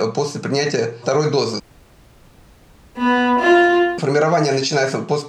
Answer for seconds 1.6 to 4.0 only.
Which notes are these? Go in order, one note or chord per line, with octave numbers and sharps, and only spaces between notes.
B3
F4